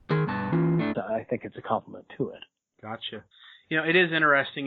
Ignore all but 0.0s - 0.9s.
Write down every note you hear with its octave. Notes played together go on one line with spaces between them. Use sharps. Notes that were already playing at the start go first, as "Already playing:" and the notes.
D#3 G#4 A#4
G2 B2 B3 A5
E3 C#4 F4
A2 A3 D4